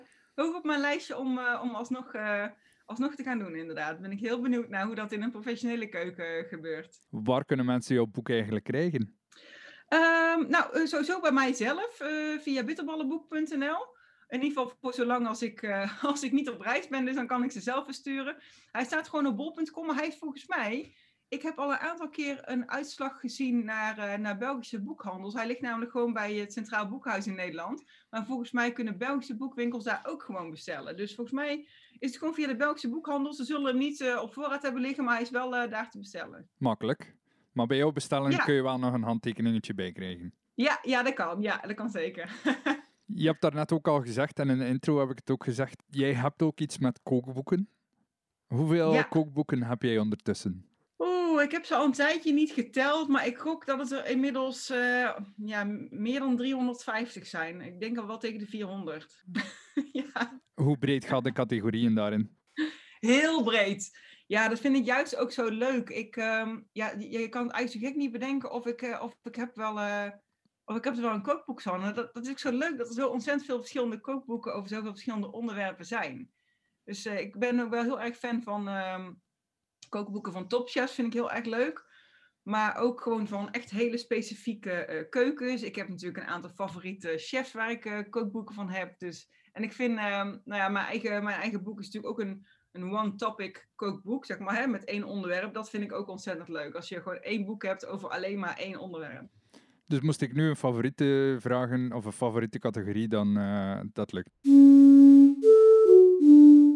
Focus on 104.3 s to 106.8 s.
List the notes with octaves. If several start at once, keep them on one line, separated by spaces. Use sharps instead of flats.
C#4
A4
F#4
D4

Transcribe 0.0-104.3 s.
hoog op mijn lijstje om, om alsnog alsnog te gaan doen, inderdaad. Ben ik heel benieuwd naar hoe dat in een professionele keuken gebeurt. Waar kunnen mensen jouw boek eigenlijk krijgen? Um, nou, sowieso bij mijzelf, uh, via bitterballenboek.nl. In ieder geval voor zolang als ik, uh, als ik niet op reis ben, dus dan kan ik ze zelf versturen. Hij staat gewoon op bol.com, maar hij heeft volgens mij ik heb al een aantal keer een uitslag gezien naar, uh, naar Belgische boekhandels. Hij ligt namelijk gewoon bij het Centraal Boekhuis in Nederland. Maar volgens mij kunnen Belgische boekwinkels daar ook gewoon bestellen. Dus volgens mij is het gewoon via de Belgische boekhandels. Ze zullen hem niet uh, op voorraad hebben liggen, maar hij is wel daar te bestellen. Makkelijk. Maar bij jouw bestelling kun je wel nog een handtekeningetje bij krijgen. Ja, ja dat kan. Ja, dat kan zeker. je hebt daarnet ook al gezegd, en in de intro heb ik het ook gezegd, jij hebt ook iets met kookboeken. Hoeveel kookboeken heb jij ondertussen? Oeh, ik heb ze al een tijdje niet geteld, maar ik gok dat het er inmiddels eh, ja, meer dan 350 zijn. Ik denk al wel tegen de 400. ja. Hoe breed gaat de categorieën daarin? Heel breed. Ja, dat vind ik juist ook zo leuk. Ik, um, ja, je kan het eigenlijk gek niet bedenken of ik, uh, of ik heb wel... Of ik heb er wel een kookboek van. Dat, dat is ook zo leuk dat er zo ontzettend veel verschillende kookboeken over zoveel verschillende onderwerpen zijn. Dus uh, ik ben ook wel heel erg fan van um, kookboeken van topchefs, vind ik heel erg leuk. Maar ook gewoon van echt hele specifieke uh, keukens. Ik heb natuurlijk een aantal favoriete chefs waar ik uh, kookboeken van heb. Dus, en ik vind, nou ja, mijn eigen, mijn eigen boek is natuurlijk ook een een one-topic kookboek, zeg maar, hè, met één onderwerp. Dat vind ik ook ontzettend leuk. Als je gewoon één boek hebt over alleen maar één onderwerp. Dus moest ik nu een favoriete vragen of een favoriete categorie, dan uh, dat lukt